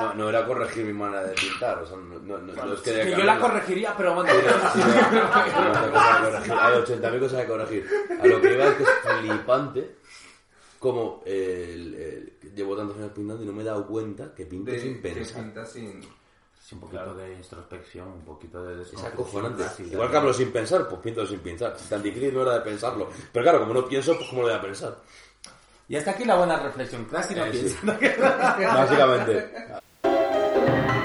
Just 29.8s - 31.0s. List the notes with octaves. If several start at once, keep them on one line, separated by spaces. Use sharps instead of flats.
C#4 E4 F4 G4 E5 G5
G#4 D#5 G5
A#3 C4 D#4 E4 G4 C5
D2 G#2 A#6
A#1 C6 E6 B6 F#7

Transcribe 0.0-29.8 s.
no, no era corregir mi manera de pintar, o sea, no, no, no, no es que... Que yo la corregiría, pero bueno. Hay 80.000 cosas que corregir. A lo que iba es que es flipante como el, el- llevo tantos años pintando y no me he dado cuenta que pinto de, sin que pensar. pinta sin... Sí, un poquito de introspección, un poquito de Es acojonante. Igual que hablo sin pensar, pues pinto sin pensar. Tan difícil no era de pensarlo. Pero claro, como no pienso, pues como lo voy a pensar. Y hasta aquí la buena reflexión. Casi no Eh, sí. Básicamente,